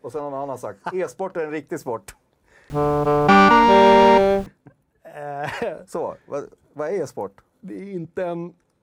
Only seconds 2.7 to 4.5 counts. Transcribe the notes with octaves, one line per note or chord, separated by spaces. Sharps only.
D3
D3
G3 D4
A#3
G3